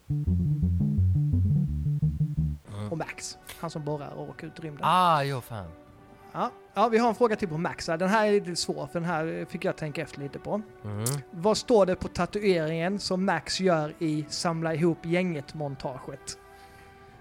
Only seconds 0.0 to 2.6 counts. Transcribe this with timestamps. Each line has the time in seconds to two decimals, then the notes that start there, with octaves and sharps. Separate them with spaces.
0.10 D3
0.27 F2 F#3
0.39 F3
0.45 D3
0.51 D#3
0.62 F2 F#3
0.80 D3 G#3
0.97 F#2
1.15 D3
1.32 F#2 B3
1.44 G#3
1.50 D3
1.56 F#3
1.68 D2
1.85 D3
2.02 D2 D#3
2.20 D3 D#3
2.37 D2 D#3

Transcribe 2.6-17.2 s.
Mm. Och Max. Han som borrar och åker ut i rymden. Ah, jo fan. Ja. ja, vi har en fråga till på Max. Den här är lite svår, för den här fick jag tänka efter lite på. Mm. Vad står det på tatueringen som Max gör i Samla ihop gänget-montaget?